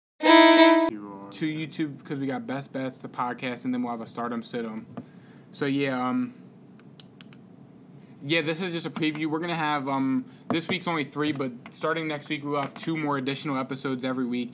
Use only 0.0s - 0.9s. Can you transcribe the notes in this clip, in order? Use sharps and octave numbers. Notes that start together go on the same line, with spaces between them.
D#4 E4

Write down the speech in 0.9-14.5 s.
you are. Two YouTube because we got best bets, the podcast, and then we'll have a stardom sit 'em. So yeah, um, yeah, this is just a preview. We're gonna have um, this week's only three, but starting next week we'll have two more additional episodes every week.